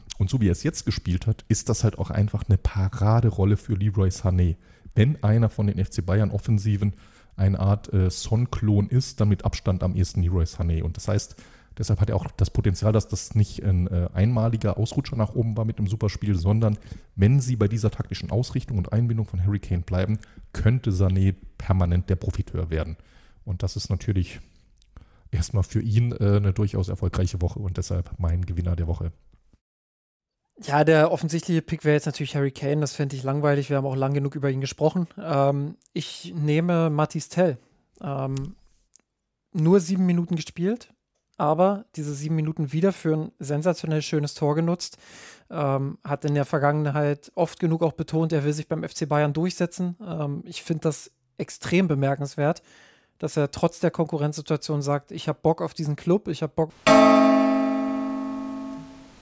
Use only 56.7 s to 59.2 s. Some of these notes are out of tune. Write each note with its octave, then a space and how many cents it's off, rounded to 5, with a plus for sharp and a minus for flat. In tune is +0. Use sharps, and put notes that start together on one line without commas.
A3 -10 C4 +45 D#4 +20